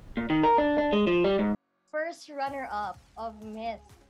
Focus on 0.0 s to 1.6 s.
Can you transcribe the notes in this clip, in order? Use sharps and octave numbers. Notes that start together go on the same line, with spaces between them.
A#2
D#3
A#4
D4
D4
G#3
F3
G3
G#2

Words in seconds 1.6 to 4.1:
first runner up of Miss